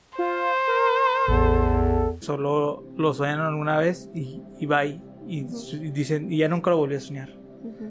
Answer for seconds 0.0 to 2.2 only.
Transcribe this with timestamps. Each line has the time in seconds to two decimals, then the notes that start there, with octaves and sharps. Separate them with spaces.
0.19 F4 C5
0.68 A#4
1.28 A1 E2 A4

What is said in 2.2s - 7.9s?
solo lo sueñan alguna vez y, y va y, dicen, y ya nunca lo volví a soñar.